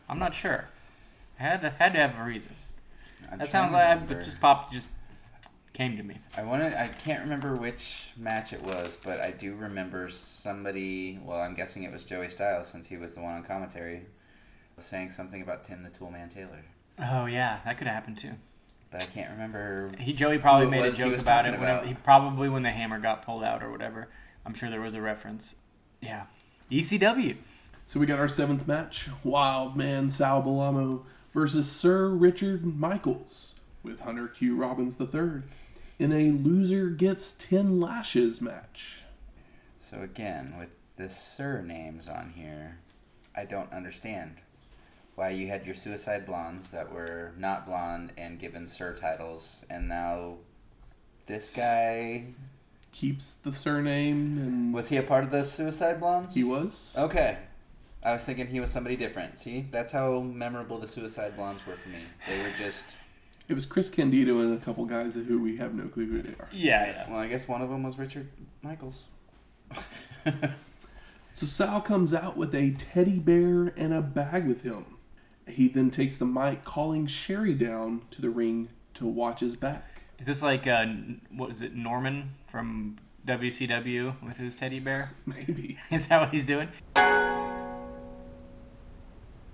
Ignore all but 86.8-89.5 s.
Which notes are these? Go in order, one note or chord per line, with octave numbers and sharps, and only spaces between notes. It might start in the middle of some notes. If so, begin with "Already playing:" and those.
F#3 B3 G#4 F#5